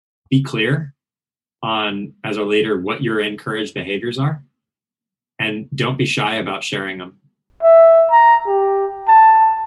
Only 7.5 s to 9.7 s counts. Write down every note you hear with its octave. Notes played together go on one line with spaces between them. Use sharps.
E5
A#5
G4
A5